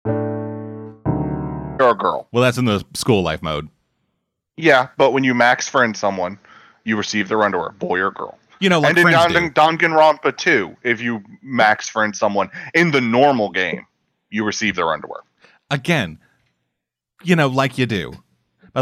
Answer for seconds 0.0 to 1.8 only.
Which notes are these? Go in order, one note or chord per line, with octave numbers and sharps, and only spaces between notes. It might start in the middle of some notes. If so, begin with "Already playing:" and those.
A2 A3 D4
D2 C3 D#3 F#3